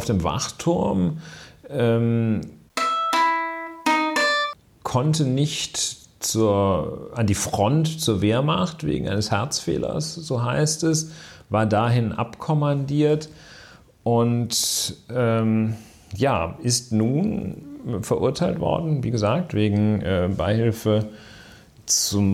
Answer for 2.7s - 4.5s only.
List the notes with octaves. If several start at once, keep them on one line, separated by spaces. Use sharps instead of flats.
E5
E4
D#4
D5